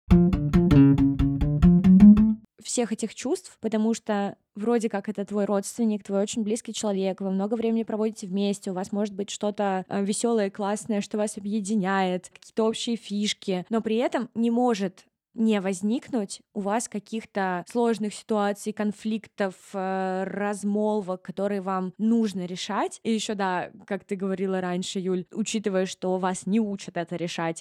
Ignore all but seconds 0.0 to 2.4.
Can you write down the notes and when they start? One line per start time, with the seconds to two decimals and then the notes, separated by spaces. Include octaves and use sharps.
0.11 F3
0.33 D3
0.53 F3
0.71 D3
0.75 C#3
0.98 C#3
1.19 C#3
1.41 D3
1.62 F3
1.84 F#3
2.00 G#3
2.17 A3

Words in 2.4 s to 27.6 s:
всех этих чувств, потому что вроде как это твой родственник, твой очень близкий человек, вы много времени проводите вместе, у вас может быть что-то э, веселое, классное, что вас объединяет, какие-то общие фишки, но при этом не может не возникнуть у вас каких-то сложных ситуаций, конфликтов, э, размолвок, которые вам нужно решать. И еще, да, как ты говорила раньше, Юль, учитывая, что вас не учат это решать,